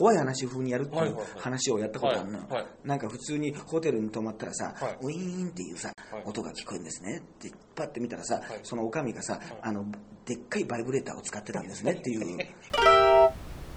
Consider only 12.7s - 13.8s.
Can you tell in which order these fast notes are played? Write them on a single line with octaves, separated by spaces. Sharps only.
D5 A#4 G4 E5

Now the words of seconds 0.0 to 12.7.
怖い話風にやるっていう話をやったことあるの。よ。はい。はい。なんか普通にホテルに泊まったらさ、はい。ウィーンっていうさ、はい。音が聞こえるんですねって、パッて見たらさ、はい。そのおかみがさ、あの、でっかいバイブレーターを使ってたんですねっていう、